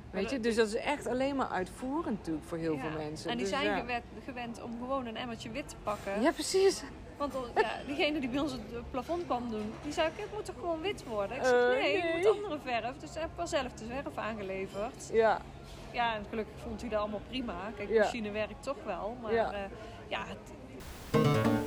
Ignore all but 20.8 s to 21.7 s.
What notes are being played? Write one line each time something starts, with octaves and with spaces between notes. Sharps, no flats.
D#3 A3 C4
D3
A2
A2 A#3 D4